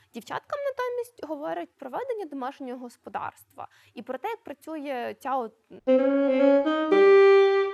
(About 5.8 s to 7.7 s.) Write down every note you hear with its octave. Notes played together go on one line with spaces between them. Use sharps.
C4
C#4
C4
C#4
D#4
G4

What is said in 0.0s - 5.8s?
Дівчаткам натомість говорять про ведення домашнього господарства і про те, як працює ця от